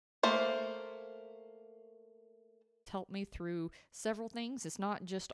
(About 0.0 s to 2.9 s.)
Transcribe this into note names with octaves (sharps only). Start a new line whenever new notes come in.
A3 A#3 C5